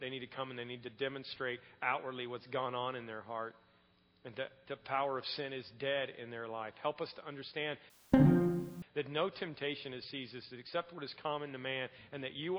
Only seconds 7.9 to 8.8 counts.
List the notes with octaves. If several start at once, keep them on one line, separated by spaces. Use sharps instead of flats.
C4
D3
F3